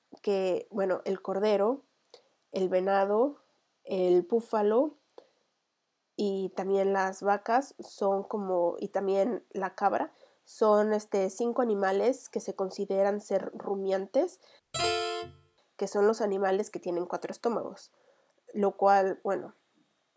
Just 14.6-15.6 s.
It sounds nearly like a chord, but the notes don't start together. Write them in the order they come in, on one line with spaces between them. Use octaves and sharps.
E5 F4 A4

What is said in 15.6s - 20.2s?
que son los animales que tienen cuatro estómagos. Lo cual, bueno,